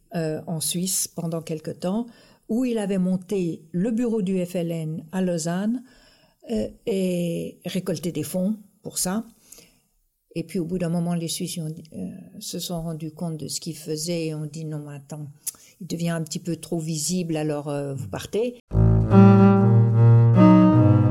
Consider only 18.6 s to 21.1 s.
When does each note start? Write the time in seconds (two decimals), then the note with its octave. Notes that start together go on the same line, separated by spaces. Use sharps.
18.72 A1
19.07 A2 G3
19.58 A#2
19.94 A#2
20.34 F#3 D#4
20.73 G#2 B2